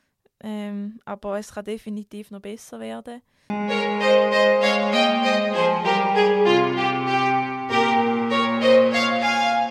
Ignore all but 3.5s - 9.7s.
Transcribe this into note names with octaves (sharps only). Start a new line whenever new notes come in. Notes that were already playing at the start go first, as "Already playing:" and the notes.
Already playing: G#3
A#4 C#5
C5 D#5
C5 D#5
G#3 C#5 F5
A#3 D#5 G5
G#3 C5 D#5
F3 G#4 C5
G3 G4 A#4
G#4
C3 F4
G4
G4
A#2 G4 A#4
A#4 C#5
C5 D#5
C#5 F5
F5 G#5